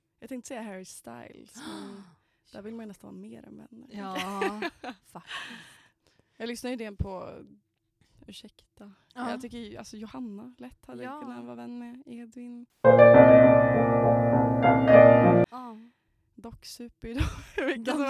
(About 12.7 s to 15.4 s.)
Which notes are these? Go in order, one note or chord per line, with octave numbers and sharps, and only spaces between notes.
A#2 C5
D5
C2 D#5
D#5
C2
A#2
A#2
C2
C2 F5
D#5
A#2 D5
F3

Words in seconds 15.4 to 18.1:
Ja. Dock super ju de.